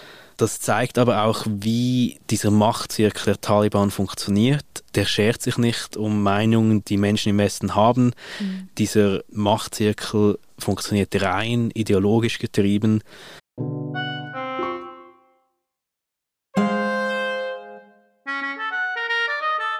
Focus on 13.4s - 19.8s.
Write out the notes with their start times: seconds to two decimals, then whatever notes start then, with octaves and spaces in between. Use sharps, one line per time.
13.58 B2 D3
13.95 F#5
14.34 C4
14.59 F4 C#6
16.57 G#3 C5 F5
18.27 C#4
18.42 C#4
18.58 A4
18.72 F#5
18.96 A#4
19.09 A#4
19.28 D5
19.41 D#5
19.59 A4